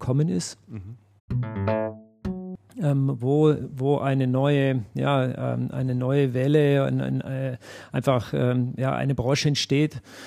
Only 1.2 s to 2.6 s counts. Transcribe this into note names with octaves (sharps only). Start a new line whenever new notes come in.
B2
A2
G2
A2
F#3